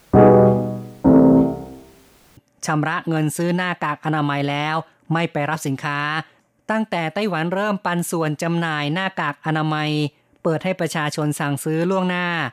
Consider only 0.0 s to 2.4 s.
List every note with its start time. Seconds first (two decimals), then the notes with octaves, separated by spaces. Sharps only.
0.13 B2 G3 B3 D#4 G#4
1.04 C2 C3 E3 A3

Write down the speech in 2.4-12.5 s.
ชำระเงินซื้อหน้ากากอนามัยแล้วไม่ไปรับสินค้าตั้งแต่ไต้หวันเริ่มปันส่วนจำหน่ายหน้ากากอนามัยเปิดให้ประชาชนสั่งซื้อล่วงหน้า